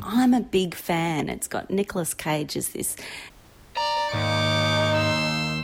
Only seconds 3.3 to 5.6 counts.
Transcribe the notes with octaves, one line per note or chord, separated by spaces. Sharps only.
D5 A#5
D#2 G#2 D#4 C#6 D6
C6 E6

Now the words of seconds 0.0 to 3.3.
I'm a big fan. It's got Nicolas Cage as this